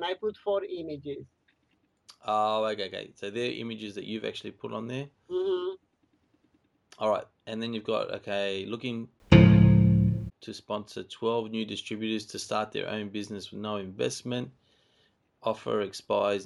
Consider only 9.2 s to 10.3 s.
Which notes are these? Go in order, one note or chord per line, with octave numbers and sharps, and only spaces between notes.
C#2 A2 F3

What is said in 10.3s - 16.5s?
to sponsor 12 new distributors to start their own business with no investment. Offer expires